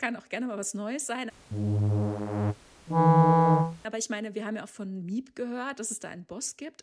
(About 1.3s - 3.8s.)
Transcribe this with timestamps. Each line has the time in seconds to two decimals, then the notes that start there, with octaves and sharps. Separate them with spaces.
1.51 G#2
2.90 D#3 E3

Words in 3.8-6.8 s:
aber ich meine, wir haben ja auch von Miep gehört, dass es da einen Boss gibt.